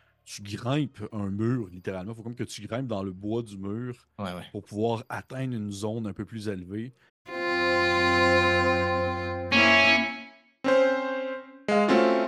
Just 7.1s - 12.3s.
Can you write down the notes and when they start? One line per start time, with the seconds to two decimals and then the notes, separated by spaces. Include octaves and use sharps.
7.31 F#2 C4 F4
9.52 A#3 C#4 E4
10.64 C4 C#4 C5
11.68 G#3 F5
11.88 A3 C4 C#4 F4 F#4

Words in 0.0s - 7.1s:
tu grimpes un mur littéralement, il faut comme que tu grimpes dans le bois du mur Ouais, ouais. pour pouvoir atteindre une zone un peu plus élevée.